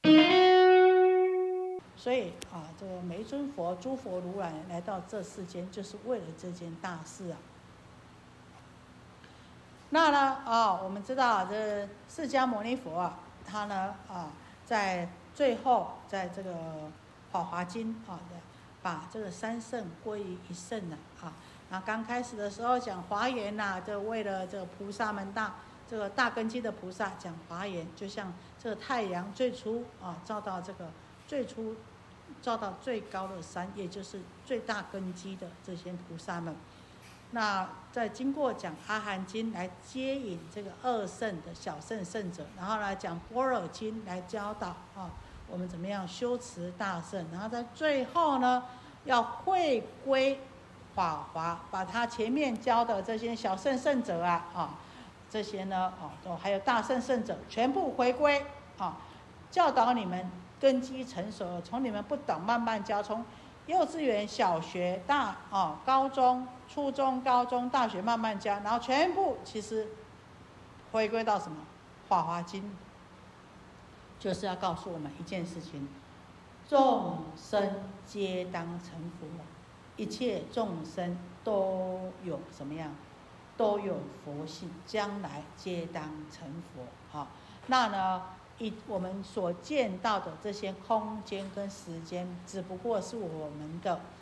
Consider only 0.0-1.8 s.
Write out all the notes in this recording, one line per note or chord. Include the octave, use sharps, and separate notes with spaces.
D#4
F4
F#4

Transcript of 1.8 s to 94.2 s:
所以啊，这个每尊佛、诸佛如来来到这世间，就是为了这件大事啊。那呢，啊，我们知道这释迦牟尼佛啊。他呢啊，在最后，在这个《法华经》啊，把这个三圣归于一圣了啊。那刚开始的时候讲华严呐，就为了这个菩萨们大这个大根基的菩萨讲华严，就像这个太阳最初啊照到这个最初照到最高的山，也就是最大根基的这些菩萨们。那再经过讲《阿含经》来接引这个二圣的小圣圣者，然后来讲《般若经》来教导啊，我们怎么样修持大圣，然后在最后呢，要回归法华，把他前面教的这些小圣圣者啊啊，这些呢啊都还有大圣圣者全部回归啊，教导你们根基成熟，从你们不懂慢慢教，从幼稚园、小学、大啊高中。初中、高中、大学慢慢教，然后全部其实回归到什么？《法华经》就是要告诉我们一件事情：众生皆当成佛，一切众生都有什么样？都有佛性，将来皆当成佛。好，那呢？一我们所见到的这些空间跟时间，只不过是我们的。